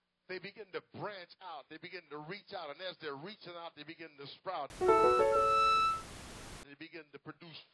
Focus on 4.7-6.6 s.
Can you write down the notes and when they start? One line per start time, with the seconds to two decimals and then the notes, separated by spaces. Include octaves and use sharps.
4.81 F#4
4.88 E4 A4 E6
4.99 A4
5.04 F#4 B4
5.19 A4 C#5
5.35 A4 C#5 E6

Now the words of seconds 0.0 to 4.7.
they begin to branch out. They begin to reach out. And as they're reaching out, they begin to sprout.